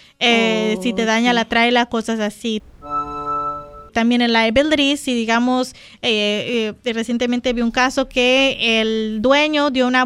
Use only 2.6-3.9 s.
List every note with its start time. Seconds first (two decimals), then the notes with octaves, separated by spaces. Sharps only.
2.83 D3 E6